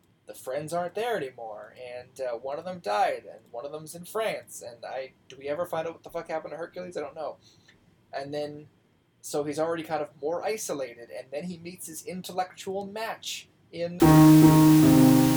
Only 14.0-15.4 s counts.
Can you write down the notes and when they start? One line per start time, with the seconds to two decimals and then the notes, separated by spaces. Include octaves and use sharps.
14.02 D#3
14.42 D#3
14.83 C3